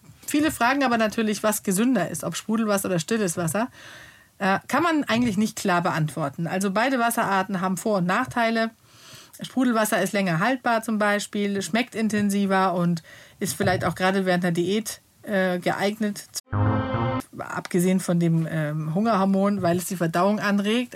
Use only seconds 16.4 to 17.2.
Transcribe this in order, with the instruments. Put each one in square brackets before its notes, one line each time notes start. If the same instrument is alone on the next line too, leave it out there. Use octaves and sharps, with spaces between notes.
[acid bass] G#2 [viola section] C4
[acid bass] A2
A#2